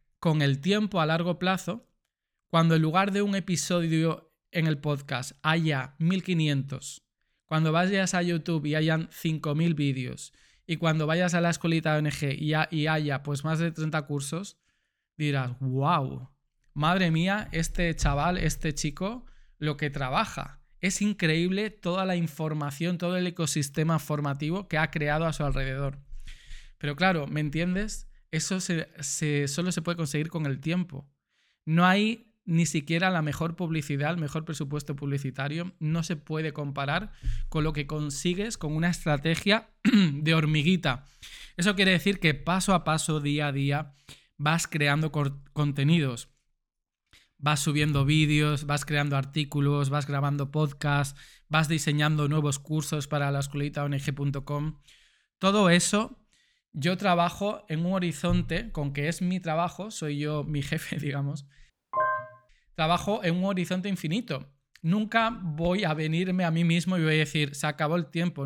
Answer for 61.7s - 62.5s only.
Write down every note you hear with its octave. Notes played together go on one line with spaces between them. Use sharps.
D#5 C6 G6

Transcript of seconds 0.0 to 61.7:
con el tiempo a largo plazo, cuando en lugar de un episodio en el podcast haya 1500, cuando vayas a YouTube y hayan 5000 vídeos, y cuando vayas a la escuelita ONG y, haya pues más de 30 cursos, dirás, wow, madre mía, este chaval, este chico, lo que trabaja. Es increíble toda la información, todo el ecosistema formativo que ha creado a su alrededor. Pero claro, ¿me entiendes? Eso se, solo se puede conseguir con el tiempo. No hay ni siquiera la mejor publicidad, el mejor presupuesto publicitario, no se puede comparar con lo que consigues con una estrategia de hormiguita. Eso quiere decir que paso a paso, día a día, vas creando contenidos. Vas subiendo vídeos, vas creando artículos, vas grabando podcasts, vas diseñando nuevos cursos para la escuelitaong.com. Todo eso yo trabajo en un horizonte con que es mi trabajo, soy yo mi jefe, digamos,